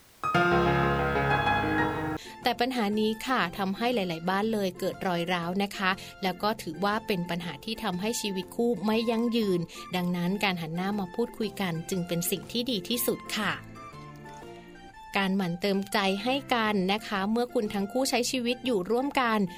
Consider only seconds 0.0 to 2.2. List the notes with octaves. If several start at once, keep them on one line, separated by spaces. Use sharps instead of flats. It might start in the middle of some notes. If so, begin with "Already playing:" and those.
D#6
F3 F5 F6
C#2
C#3
C#2
C#2
C#3
G#1 G#5 G#6
G#1 G#5 G#6
D#3
F1 A#5 A#6
D#3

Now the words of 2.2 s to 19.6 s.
แต่ปัญหานี้ค่ะทำให้หลาย ๆ บ้านเลยเกิดรอยร้าวนะคะแล้วก็ถือว่าเป็นปัญหาที่ทำให้ชีวิตคู่ไม่ยั่งยืนดังนั้นการหันหน้ามาพูดคุยกันจึงเป็นสิ่งที่ดีที่สุดค่ะการหมั่นเติมใจให้กันนะคะ เมื่อคุณทั้งคู่ใช้ชีวิตอยู่ร่วมกัน